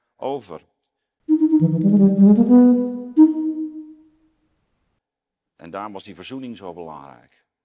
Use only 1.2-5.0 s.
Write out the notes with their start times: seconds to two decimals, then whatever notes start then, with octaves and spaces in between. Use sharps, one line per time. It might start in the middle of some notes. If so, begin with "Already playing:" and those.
1.29 D#4
1.39 D#4
1.50 D#4
1.61 E3
1.72 E3
1.83 G3
1.90 G#3
1.98 G3
2.17 G3
2.26 G#3
2.37 A#3
2.48 B3
3.17 D#4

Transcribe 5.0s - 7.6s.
en daarom was die verzoening zo belangrijk,